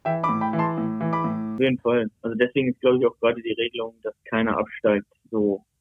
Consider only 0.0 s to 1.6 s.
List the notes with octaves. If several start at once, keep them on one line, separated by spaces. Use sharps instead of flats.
E3 E5 G5
B5 D6
A2
G5 B5
E3
A5 C6
A2
E3
B5 D6
A2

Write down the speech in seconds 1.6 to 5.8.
jeden Fall. Also deswegen ist, glaube ich, auch gerade die Regelung, dass keiner absteigt, so